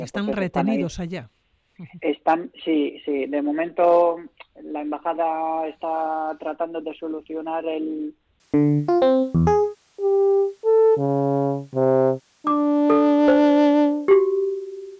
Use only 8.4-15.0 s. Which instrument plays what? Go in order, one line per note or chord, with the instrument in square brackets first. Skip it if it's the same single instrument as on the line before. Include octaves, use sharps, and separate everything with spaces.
[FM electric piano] D3
F4
C4
E2
G#4
[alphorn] G4
A4
C#3
C3
[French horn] D4 [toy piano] D6
[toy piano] A4
C5
F#4 G4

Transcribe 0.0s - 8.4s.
están retenidos allá. Están, sí, sí. De momento la embajada está tratando de solucionar el,